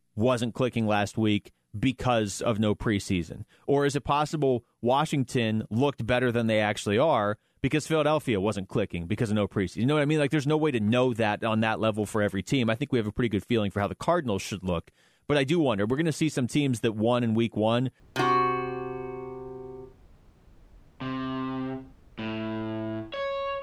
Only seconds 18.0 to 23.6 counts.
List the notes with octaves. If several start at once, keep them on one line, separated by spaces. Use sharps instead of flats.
C3 F#4
C3
A2
C#5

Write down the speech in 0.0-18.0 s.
wasn't clicking last week because of no preseason? Or is it possible Washington looked better than they actually are because Philadelphia wasn't clicking because of no preseason? You know what I mean? Like there's no way to know that on that level for every team. I think we have a pretty good feeling for how the Cardinals should look but I do wonder, we're going to see some teams that won in week one